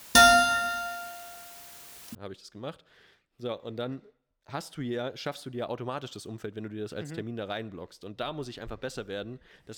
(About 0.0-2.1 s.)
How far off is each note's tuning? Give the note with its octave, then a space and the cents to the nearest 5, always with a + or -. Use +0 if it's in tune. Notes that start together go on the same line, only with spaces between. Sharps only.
F5 -5 A#5 -45